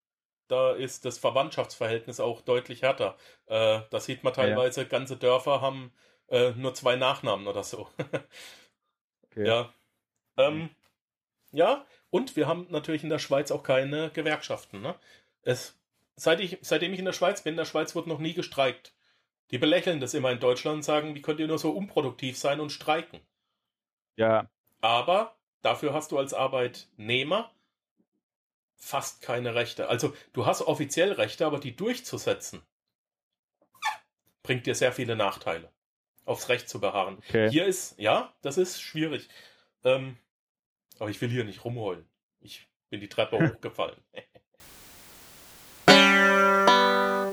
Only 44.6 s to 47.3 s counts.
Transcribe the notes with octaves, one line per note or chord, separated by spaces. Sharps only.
G3 C#4 F#5
B3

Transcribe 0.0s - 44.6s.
da ist das Verwandtschaftsverhältnis auch deutlich härter. Äh, da sieht man Ja, ja. teilweise, ganze Dörfer haben äh, nur zwei Nachnamen oder so. Okay. Ja. Ähm, ja, und wir haben natürlich in der Schweiz auch keine Gewerkschaften. Ne? Es, seit ich, seitdem ich in der Schweiz bin, in der Schweiz wurde noch nie gestreikt. Die belächeln das immer in Deutschland und sagen, wie könnt ihr nur so unproduktiv sein und streiken? ja, Aber dafür hast du als Arbeitnehmer fast keine Rechte. Also du hast offiziell Rechte, aber die durchzusetzen, bringt dir sehr viele Nachteile. Aufs Recht zu beharren. okay. Hier ist, ja, das ist schwierig. Ähm, aber ich will hier nicht rumheulen. Ich bin die Treppe hochgefallen.